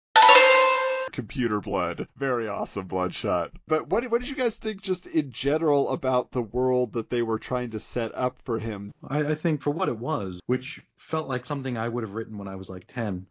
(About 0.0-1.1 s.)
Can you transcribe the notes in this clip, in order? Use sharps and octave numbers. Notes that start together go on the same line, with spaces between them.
A5
B5
C#5
C5